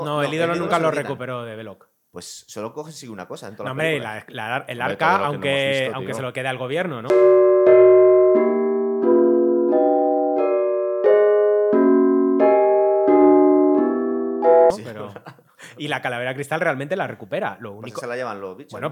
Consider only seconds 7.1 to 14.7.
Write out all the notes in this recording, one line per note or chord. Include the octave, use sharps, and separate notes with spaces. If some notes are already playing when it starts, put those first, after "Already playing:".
Already playing: F#4 A#4 D5
F#4 A#4 D#5
A#3 D#4 G4
A#3 C#4 F4 G#4 B4
D4 F#4 B4 D#5 G5
F#4 A#4 D5
G#4 C5 D#5
A#3 C#4 F#4
G4 A#4 D#5 G#5
D4 F#4 A#4 D#5 G#5
B3 E4 G4
F#4 B4 E5 G#5